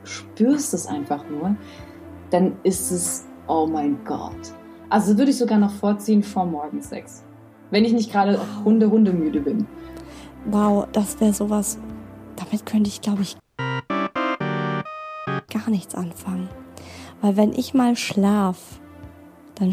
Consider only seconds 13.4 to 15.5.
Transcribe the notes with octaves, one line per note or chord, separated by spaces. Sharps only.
C3 A#4 B5 F6
G3 C#4 D4 E4 D5
C4 D#4 E4 C5 D5 F5
D3 F#3 A#3 G4 D5
D#5
C#3 F#3 G4 G#4 D#5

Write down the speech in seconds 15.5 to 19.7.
gar nichts anfangen. Weil wenn ich mal schlaf, dann